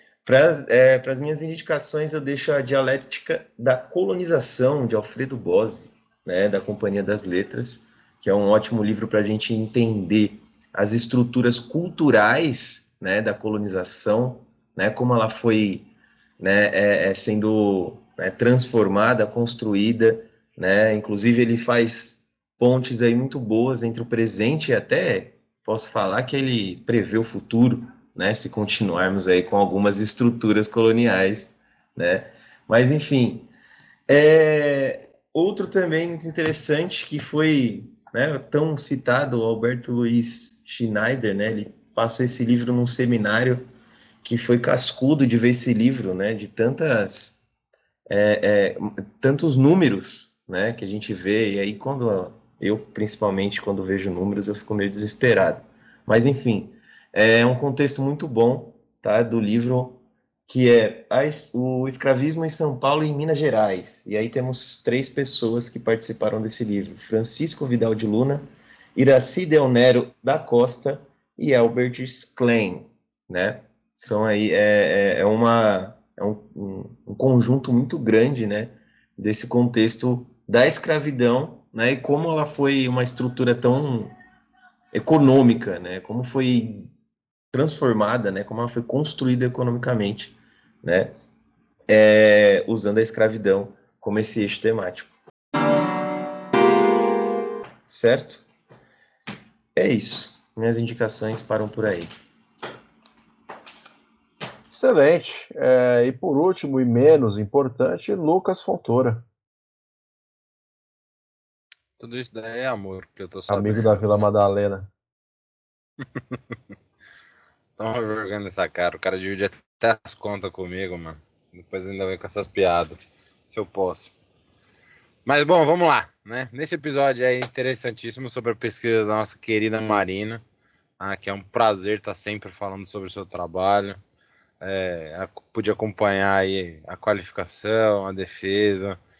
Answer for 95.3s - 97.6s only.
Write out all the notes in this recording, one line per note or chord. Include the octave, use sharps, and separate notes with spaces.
D3 E3 G3 A#3 B3
F#3
G#3 A#3 B3 F4 G4 A#4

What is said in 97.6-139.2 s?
certo? É isso. Minhas indicações param por aí. Excelente. É, e por último e menos importante, Lucas Fontoura. Tudo isso daí é amor, que eu tô sabendo. Amigo da Vila Madalena. Toma vergonha nessa cara. O cara divide até as contas comigo, mano. Depois ainda vem com essas piadas. Se eu posso. Mas bom, vamos lá. Né? Nesse episódio é interessantíssimo sobre a pesquisa da nossa querida Marina, ah, que é um prazer estar sempre falando sobre o seu trabalho. É, pude acompanhar aí a qualificação, a defesa